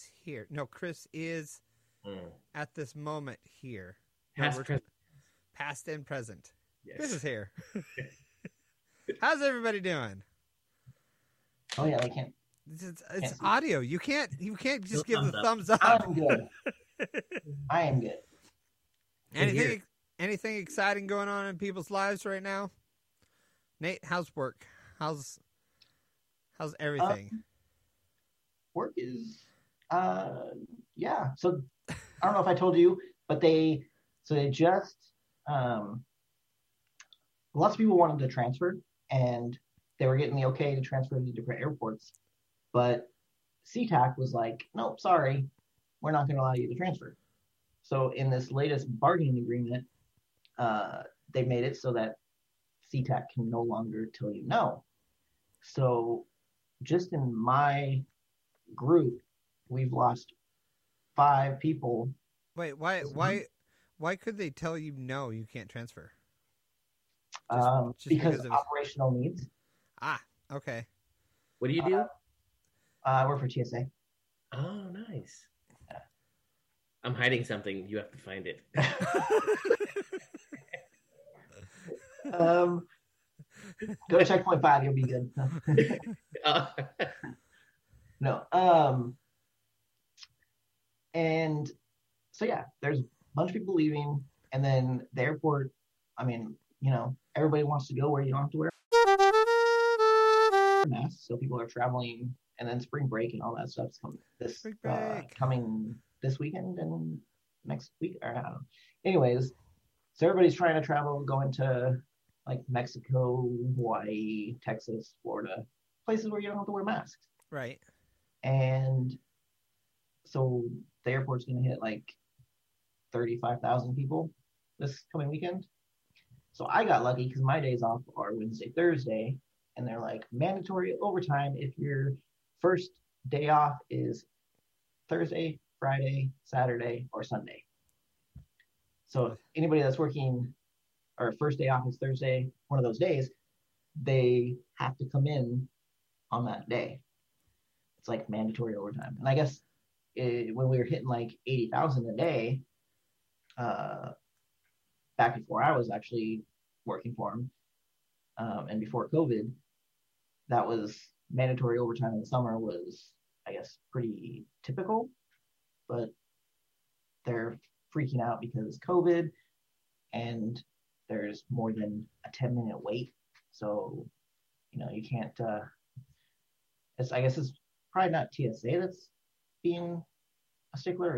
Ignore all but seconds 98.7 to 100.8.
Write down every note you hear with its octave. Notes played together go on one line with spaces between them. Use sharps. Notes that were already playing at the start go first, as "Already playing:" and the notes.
A#4
G4
G4
A4
A#4
A4
G4